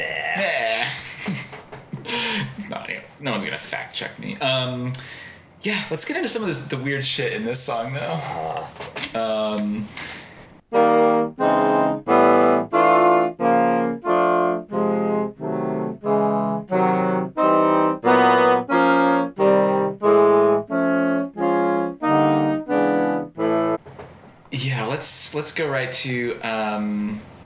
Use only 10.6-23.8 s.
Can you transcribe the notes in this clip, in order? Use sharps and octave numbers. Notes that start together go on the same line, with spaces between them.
D#3 G3 A#3
C#3 E3 G#3 C4 D#4
A2 E3 G3 B3
E3 A3 D4 F4
C#3 F3 A#3
F3 A3 D4 F4
C3 F3 G#3
C3 D#3 F#3 A3
C#3 E3 G#3
C3 D#3 F#3
E3 G3 C4 D#4
A#2 F#3 B3 E4
F3 A#3 C#4
C3 D#3 G3 C4
A2 E3 G#3
F3 A3 C#4
F3 G#3 C#4 F4
D3 G3 A#3 D#4
C#3 E3 G#3 B3 D4
A2 E3 A3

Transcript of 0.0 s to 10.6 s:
Nah. Not no one's gonna fact check me. Um, yeah, let's get into some of this, the weird shit in this song though. Um,